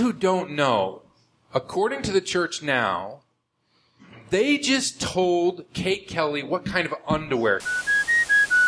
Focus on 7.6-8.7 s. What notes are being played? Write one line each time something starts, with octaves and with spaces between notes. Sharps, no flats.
F#6
G#6
A#6
G#6
F#6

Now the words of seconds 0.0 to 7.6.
who don't know, according to the church now, they just told Kate Kelly what kind of underwear